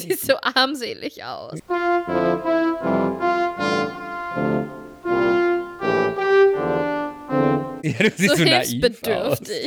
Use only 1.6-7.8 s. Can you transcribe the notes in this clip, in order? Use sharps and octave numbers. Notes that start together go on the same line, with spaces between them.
F4
F2 D3 F3 E4
E4
F2 C3 E3 G3 F4
F4
A1 G2 D3 G3 F4
F4
D2 C3 F3
C2 A#2 G3 F4
A#1 A2 E3 G4
G4
E2 D3 F3 D4
E2 D3 F3 C4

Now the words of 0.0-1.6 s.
siehst so armselig aus.